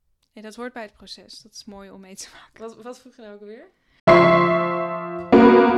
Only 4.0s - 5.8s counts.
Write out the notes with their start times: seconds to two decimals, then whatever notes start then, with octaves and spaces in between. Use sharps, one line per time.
4.07 F3 E5 C6 C#6 C7
5.32 A#3 B3 F#4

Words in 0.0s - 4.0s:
Ja, dat hoort bij het proces. Dat is mooi om mee te maken. wat, wat vroeg je nou ook alweer?